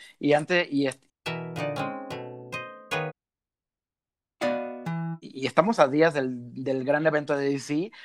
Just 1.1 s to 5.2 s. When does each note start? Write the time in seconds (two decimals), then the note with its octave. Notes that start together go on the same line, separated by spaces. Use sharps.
1.26 B2 E3 A#4 E5 A5
1.56 A#2 D3 D#4 D5
1.76 G#3 C4 C#4
2.10 B2 A3
2.52 C5 D#5
2.91 D#3 A#3 B3 G#4 B4 C#5
4.41 B3 F#4 D5 D#5 F5 F#5
4.86 E3